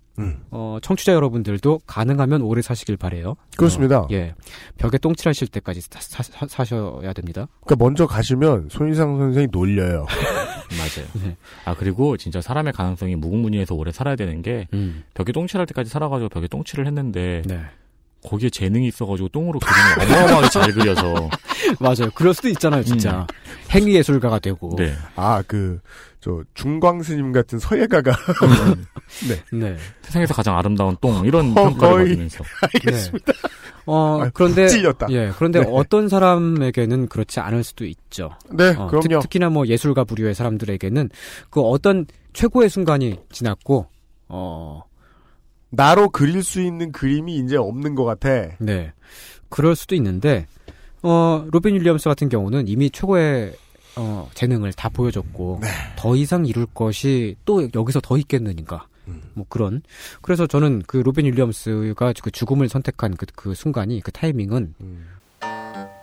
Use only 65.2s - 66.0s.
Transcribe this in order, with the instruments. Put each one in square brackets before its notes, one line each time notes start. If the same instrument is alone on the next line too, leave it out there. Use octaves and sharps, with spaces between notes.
[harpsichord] A2 [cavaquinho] D5 G5 A#5 D#6
[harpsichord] G2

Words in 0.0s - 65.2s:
음. 어, 청취자 여러분들도 가능하면 오래 사시길 바래요. 그렇습니다. 어, 예. 벽에 똥칠하실 때까지 사, 셔야 됩니다. 그러니까 먼저 가시면 손희상 선생이 놀려요. 맞아요. 네. 아 그리고 진짜 사람의 가능성이 무궁무진해서 오래 살아야 되는 게 음. 벽에 똥칠할 때까지 살아가지고 벽에 똥칠을 했는데 네. 거기에 재능이 있어가지고 똥으로 그림을 어마어마하게 잘 그려서 맞아요. 그럴 수도 있잖아요, 진짜. 행위 예술가가 되고. 네. 아, 그, 저, 중광 스님 같은 서예가가. 네. 세상에서 가장 아름다운 똥 이런 어, 평가를 거의. 받으면서 알겠습니다. 어, 아, 그런데. 찔렸다. 예, 그런데 네. 어떤 사람에게는 그렇지 않을 수도 있죠. 네, 어, 그럼요. 특, 히나뭐 예술가 부류의 사람들에게는 그 어떤 최고의 순간이 지났고, 어, 나로 그릴 수 있는 그림이 이제 없는 것 같아. 네. 그럴 수도 있는데, 어, 로빈 윌리엄스 같은 경우는 이미 최고의, 어, 재능을 다 보여줬고, 네. 더 이상 이룰 것이 또 여기서 더 있겠느니까. 음. 뭐 그런. 그래서 저는 그 로빈 윌리엄스가 그 죽음을 선택한 그, 그 순간이, 그 타이밍은, 음.